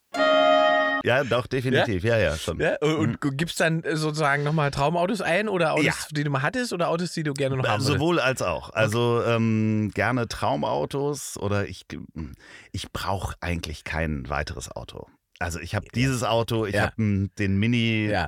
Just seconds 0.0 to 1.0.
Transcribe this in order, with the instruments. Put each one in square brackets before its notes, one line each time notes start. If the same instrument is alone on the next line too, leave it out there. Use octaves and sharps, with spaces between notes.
[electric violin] C#4 D#5 [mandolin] F5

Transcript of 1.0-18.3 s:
Ja, doch, definitiv. Ja, ja, schon. ja? Und, und gibst dann äh, sozusagen nochmal Traumautos ein oder Autos, Ja. die du mal hattest oder Autos, die du gerne noch haben? Sowohl als auch. Also ähm, gerne Traumautos oder ich, ich brauche eigentlich kein weiteres Auto. Also ich habe dieses Auto, ich Ja. habe den Mini Ja.